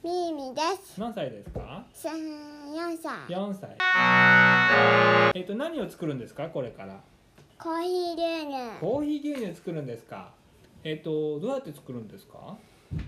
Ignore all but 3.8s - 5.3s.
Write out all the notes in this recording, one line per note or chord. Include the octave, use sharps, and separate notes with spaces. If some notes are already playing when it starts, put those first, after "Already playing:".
Already playing: F#4
B2 F#3
A#2 F3 G#3 C#5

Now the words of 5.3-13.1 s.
えっ、と、何を作るんですか？これから。コーヒー牛乳コーヒー牛乳作るんですか？えっ、と、どうやって作るんですか？